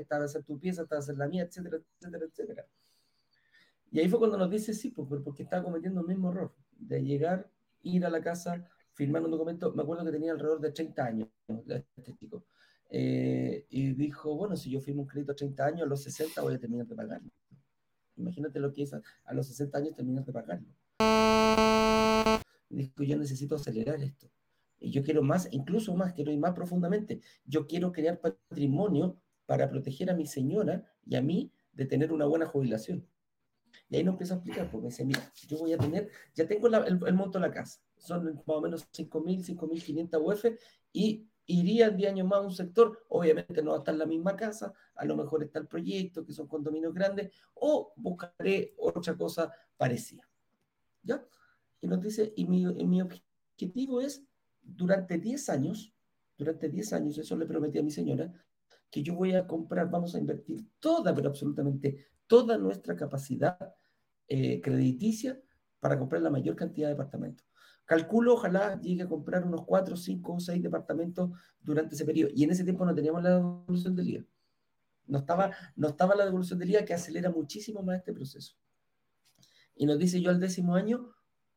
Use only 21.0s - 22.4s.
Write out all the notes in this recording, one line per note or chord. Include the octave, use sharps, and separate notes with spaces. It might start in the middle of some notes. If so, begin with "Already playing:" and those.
Already playing: A3
A3
A3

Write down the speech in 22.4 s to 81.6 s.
Dijo, yo necesito acelerar esto. Y yo quiero más, incluso más, quiero ir más profundamente. Yo quiero crear patrimonio para proteger a mi señora y a mí de tener una buena jubilación. Y ahí nos empieza a explicar, porque me dice, mira, yo voy a tener, ya tengo el, monto de la casa, son más o menos 5.000, 5.500 UF, y iría 10 años más a un sector, obviamente no va a estar en la misma casa, a lo mejor está el proyecto, que son condominios grandes, o buscaré otra cosa parecida. ¿Ya? Y nos dice, y mi, mi objetivo es, durante 10 años, durante 10 años, eso le prometí a mi señora, que yo voy a comprar, vamos a invertir toda, pero absolutamente toda nuestra capacidad eh, crediticia para comprar la mayor cantidad de departamentos. Calculo, ojalá llegue a comprar unos 4, 5 o 6 departamentos durante ese periodo. Y en ese tiempo no teníamos la devolución del IVA. No estaba, no estaba la devolución del IVA que acelera muchísimo más este proceso. Y nos dice yo al décimo año,